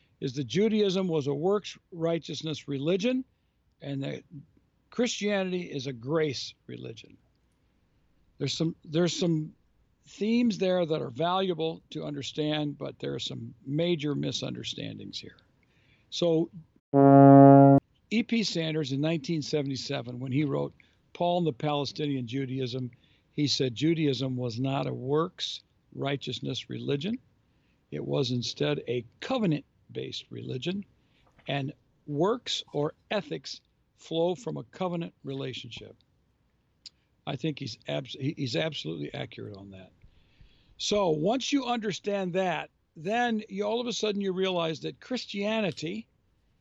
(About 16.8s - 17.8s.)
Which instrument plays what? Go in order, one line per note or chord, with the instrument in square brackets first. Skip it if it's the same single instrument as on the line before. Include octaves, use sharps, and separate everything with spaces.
[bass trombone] C#3